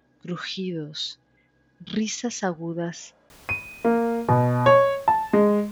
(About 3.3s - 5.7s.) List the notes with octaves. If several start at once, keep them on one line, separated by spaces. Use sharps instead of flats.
D#7
A#3
B2
C#5
A5
G#3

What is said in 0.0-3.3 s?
crujidos, risas agudas,